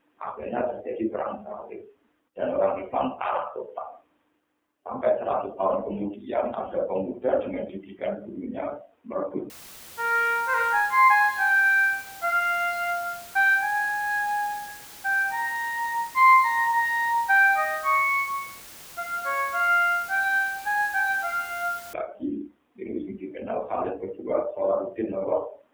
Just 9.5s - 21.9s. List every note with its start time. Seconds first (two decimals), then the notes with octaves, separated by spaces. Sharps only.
9.98 A#4
10.48 C5
10.54 A#4
10.73 G#5
10.92 C6
11.10 G#5
11.39 G5
12.23 F5
13.36 G5
13.63 G#5
15.04 G5
15.33 A#5
16.16 C6
16.45 A#5
16.72 A#5
17.29 G5
17.57 D#5
17.85 C#6
18.97 F5
19.25 C#5
19.54 F5
20.10 G5
20.66 G#5
20.94 G5
21.23 F5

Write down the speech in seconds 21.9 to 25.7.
lagi ini dikenal Khalid kedua Salahuddin Allah